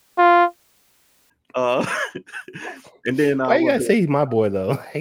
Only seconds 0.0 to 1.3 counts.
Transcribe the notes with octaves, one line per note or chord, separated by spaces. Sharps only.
F4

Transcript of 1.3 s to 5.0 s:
Uh, and then uh, Why you we'll gotta do- say he's my boy though?